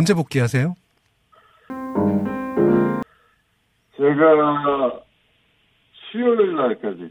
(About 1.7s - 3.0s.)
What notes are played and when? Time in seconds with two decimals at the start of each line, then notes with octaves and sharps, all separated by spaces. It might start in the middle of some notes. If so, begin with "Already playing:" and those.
Already playing: C4
1.95 G2 D#3 G#3
2.25 C4
2.57 D3 F3 G#3 C4
2.68 A#3
2.73 C4